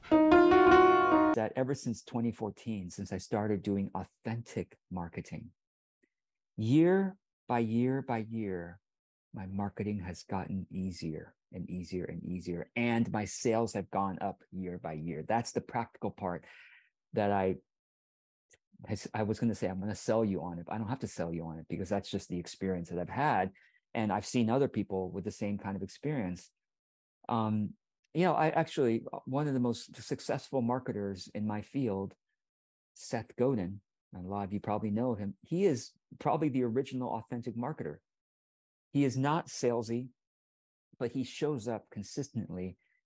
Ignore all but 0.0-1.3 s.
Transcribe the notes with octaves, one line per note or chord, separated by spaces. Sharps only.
D#4
F4
F#4
F4
F#4
D#4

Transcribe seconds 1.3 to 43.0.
that ever since 2014, since I started doing authentic marketing, year by year by year, my marketing has gotten easier and easier and easier. And my sales have gone up year by year. That's the practical part that I I was going to say, I'm going to sell you on it. But I don't have to sell you on it because that's just the experience that I've had. And I've seen other people with the same kind of experience. Um, you know, I actually one of the most successful marketers in my field, Seth Godin, and a lot of you probably know him. He is probably the original authentic marketer. He is not salesy, but he shows up consistently